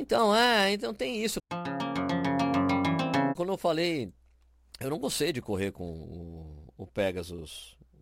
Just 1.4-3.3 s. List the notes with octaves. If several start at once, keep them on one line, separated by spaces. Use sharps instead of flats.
F3
C#3
A#3
F#2
F3
C#3
A#3
F#2
G3
E3
C4
C#3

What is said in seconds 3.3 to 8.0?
Quando eu falei, eu não gostei de correr com o, o Pegasus,